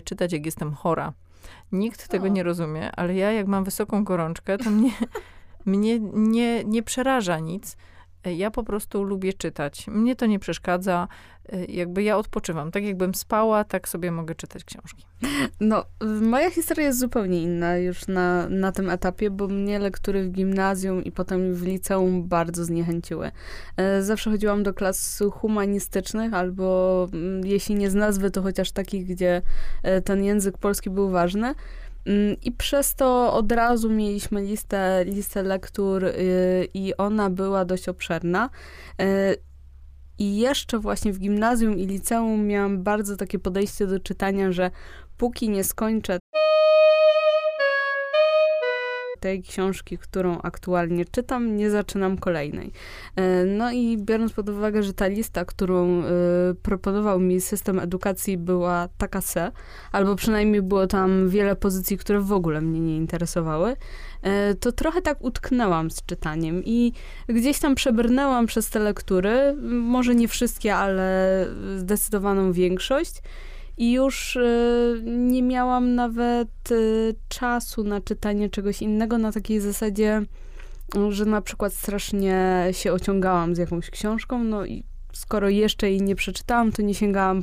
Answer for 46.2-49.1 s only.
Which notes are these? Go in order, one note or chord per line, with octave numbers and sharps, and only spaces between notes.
D#5
C#5
D#5
B4